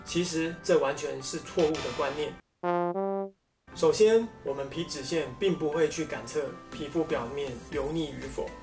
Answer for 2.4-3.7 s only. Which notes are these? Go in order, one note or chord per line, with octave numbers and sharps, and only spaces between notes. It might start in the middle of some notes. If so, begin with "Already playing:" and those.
F3
G3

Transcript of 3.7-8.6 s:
首先，我们皮脂腺并不会去感测皮肤表面油腻与否。